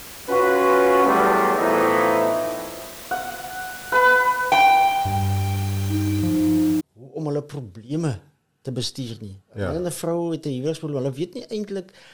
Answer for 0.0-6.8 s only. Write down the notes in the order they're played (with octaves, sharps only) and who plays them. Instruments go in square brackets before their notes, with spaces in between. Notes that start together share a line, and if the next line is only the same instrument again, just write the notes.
[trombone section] C#4 F4 F#4 B4
E2 F#3 G3 A3
A2 E3 F3 B3 D#4 E4
[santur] F#5
B4 B5
[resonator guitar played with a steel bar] G5
[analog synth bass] G2
[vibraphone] D#4
[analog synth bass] F3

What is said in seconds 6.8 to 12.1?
hoe om hulle probleme te bestuur nie. Ja. 'n vrou het 'n huweliksprobleem, hulle weet nie eintlik